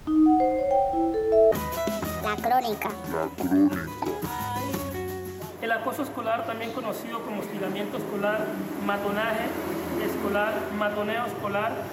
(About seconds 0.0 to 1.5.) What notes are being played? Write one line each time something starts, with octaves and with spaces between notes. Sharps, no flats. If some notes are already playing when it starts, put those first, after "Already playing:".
D#4
F#5
C5
C#5
G5
E4
A4
E5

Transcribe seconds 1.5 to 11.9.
La crónica. La crónica. El acoso escolar, también conocido como hostigamiento escolar, matonaje escolar, matoneo escolar,